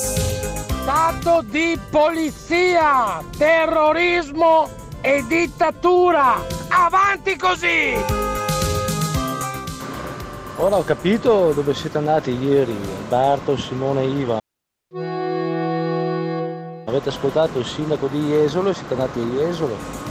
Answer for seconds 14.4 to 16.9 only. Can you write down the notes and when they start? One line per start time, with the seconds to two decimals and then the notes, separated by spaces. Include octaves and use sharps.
14.94 E3 F#4